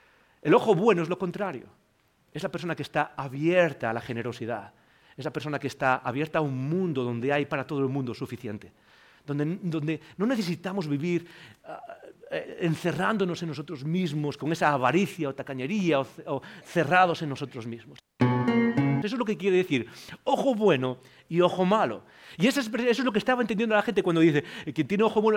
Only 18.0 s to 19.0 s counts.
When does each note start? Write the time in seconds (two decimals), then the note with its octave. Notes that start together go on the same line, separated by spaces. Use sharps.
18.21 B2
18.48 A#3
18.77 C#3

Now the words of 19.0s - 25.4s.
Eso es lo que quiere decir ojo bueno y ojo malo. Y eso es, lo que estaba entendiendo la gente cuando dice que tiene ojo bueno.